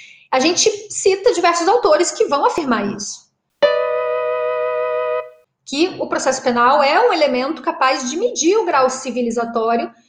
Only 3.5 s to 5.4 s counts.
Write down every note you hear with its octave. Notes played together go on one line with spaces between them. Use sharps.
B4 D5 D#5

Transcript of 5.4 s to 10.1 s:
que o processo penal é um elemento capaz de medir o grau civilizatório